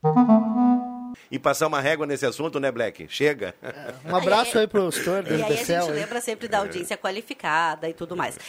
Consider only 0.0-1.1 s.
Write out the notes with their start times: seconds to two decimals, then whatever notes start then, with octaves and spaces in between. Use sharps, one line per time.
0.04 D#3
0.16 B3
0.28 A3
0.52 B3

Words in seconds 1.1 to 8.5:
E passar uma régua nesse assunto, né, Black? Chega. É, um abraço aí para o Stor E aí a gente aí. lembra sempre da audiência qualificada e tudo mais.